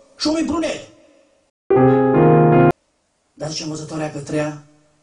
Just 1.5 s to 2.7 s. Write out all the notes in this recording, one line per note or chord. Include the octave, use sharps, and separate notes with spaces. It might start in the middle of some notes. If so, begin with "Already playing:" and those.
G4
C3 G#4
D#3 A#3 F4
C3 F4